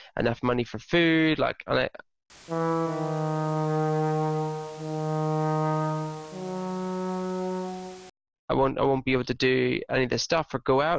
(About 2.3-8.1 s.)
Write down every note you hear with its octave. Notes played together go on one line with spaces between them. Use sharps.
E3
D#3
D#3
F#3